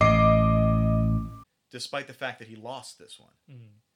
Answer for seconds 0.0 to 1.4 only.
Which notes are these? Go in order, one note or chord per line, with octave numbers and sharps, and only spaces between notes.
A1 D#5 D6 C7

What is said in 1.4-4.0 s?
despite the fact that he lost this one. Mm.